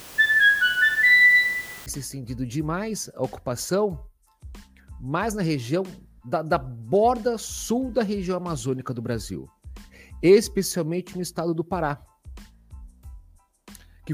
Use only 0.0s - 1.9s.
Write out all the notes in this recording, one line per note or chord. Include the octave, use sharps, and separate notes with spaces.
A6
G#6
F#6
A6
B6